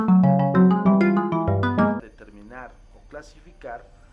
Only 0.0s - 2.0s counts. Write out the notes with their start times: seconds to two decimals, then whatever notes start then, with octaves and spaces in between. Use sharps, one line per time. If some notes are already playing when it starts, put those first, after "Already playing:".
Already playing: A3
0.08 F#3
0.23 C#3
0.39 C#3
0.54 F#3 C4
0.71 G#3
0.85 E3 G3
1.01 F4
1.17 G#3
1.32 E3
1.48 G2
1.63 B3
1.78 G#3 A#3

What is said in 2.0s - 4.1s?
determinar o clasificar